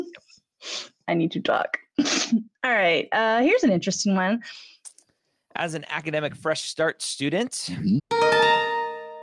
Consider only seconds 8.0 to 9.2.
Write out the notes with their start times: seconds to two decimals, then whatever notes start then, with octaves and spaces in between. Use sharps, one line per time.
8.11 A#4
8.21 D#5
8.32 A5
8.42 A#5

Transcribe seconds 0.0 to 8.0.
I need to talk. All right. Uh, here's an interesting one. As an academic fresh start student, mm-hmm.